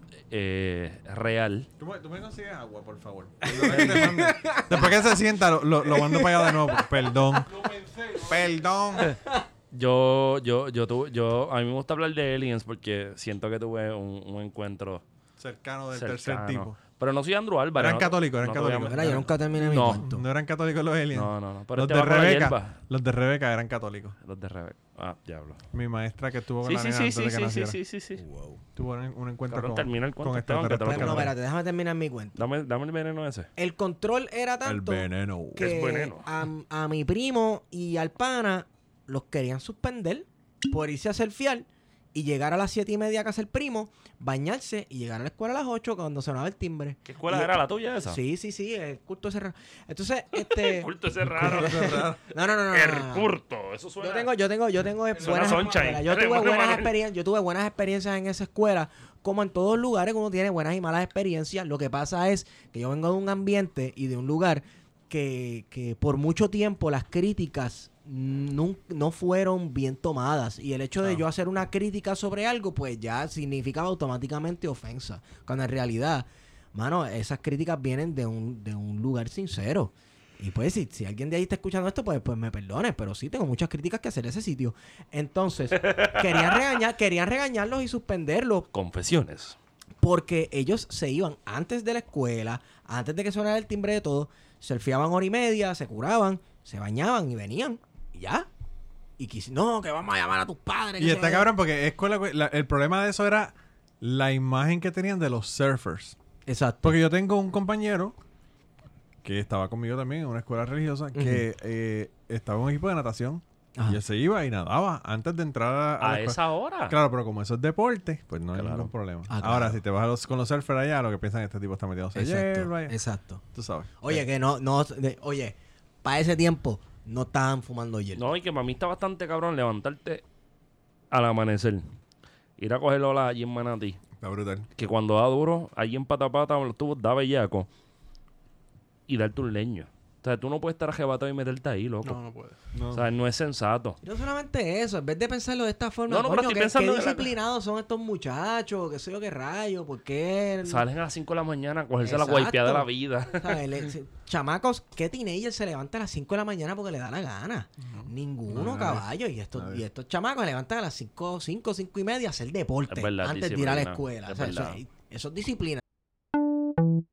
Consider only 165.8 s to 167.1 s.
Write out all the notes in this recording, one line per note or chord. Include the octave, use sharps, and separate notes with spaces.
D4
E3